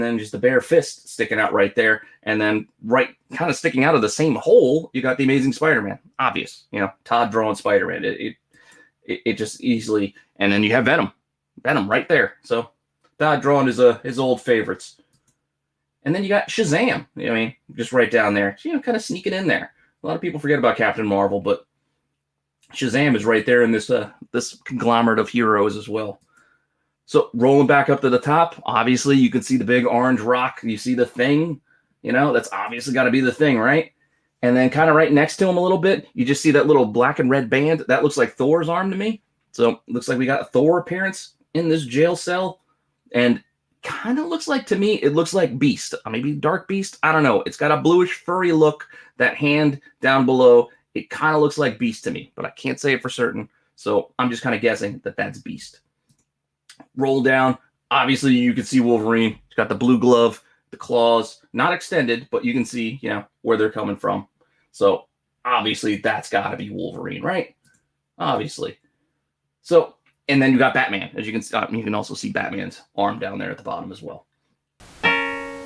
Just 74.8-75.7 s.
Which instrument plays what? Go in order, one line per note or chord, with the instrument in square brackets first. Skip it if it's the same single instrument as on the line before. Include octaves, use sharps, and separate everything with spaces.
[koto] C#4 A#4 A5